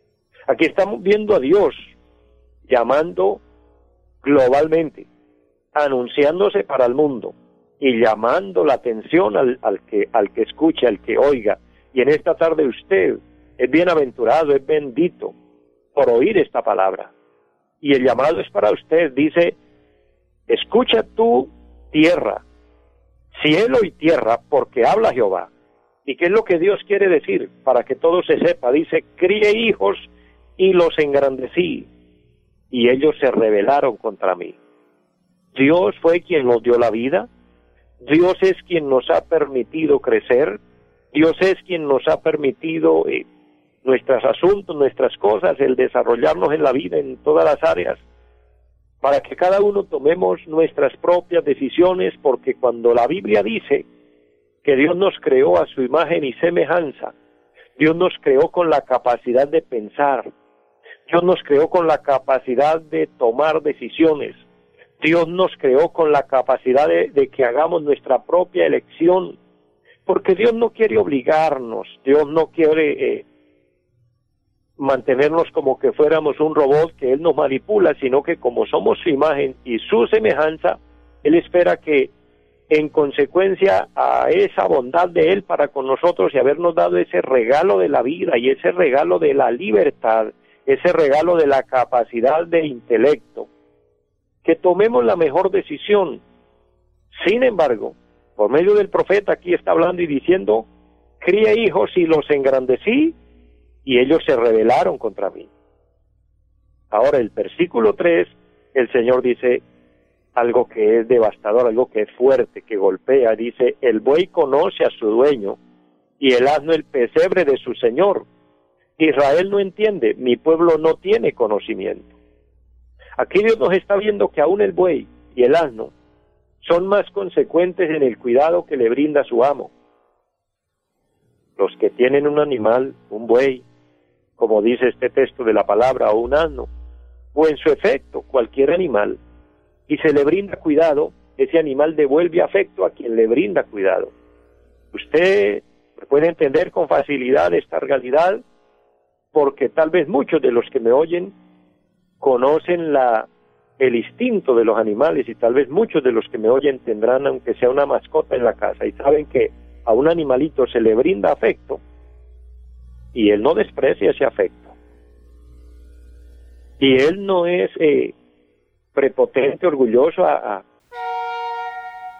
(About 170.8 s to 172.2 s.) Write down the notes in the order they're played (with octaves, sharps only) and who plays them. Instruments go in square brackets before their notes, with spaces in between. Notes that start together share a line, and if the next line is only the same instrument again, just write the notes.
[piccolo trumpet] A#4 [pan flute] F#5